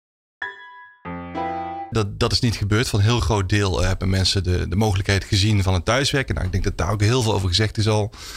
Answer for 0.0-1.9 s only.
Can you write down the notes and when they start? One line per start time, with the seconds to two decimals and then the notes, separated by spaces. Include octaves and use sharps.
0.42 B5 G#6 A6
1.05 F2
1.35 E4 F4 B4 G5